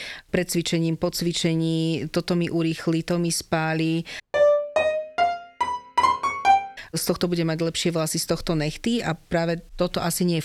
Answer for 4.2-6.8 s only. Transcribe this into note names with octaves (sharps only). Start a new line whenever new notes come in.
D5
D#5
F5
B5
B5
C6
C#6
G5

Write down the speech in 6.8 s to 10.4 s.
z tohto bude mať lepšie vlasy, z tohto nechty a práve toto asi nie je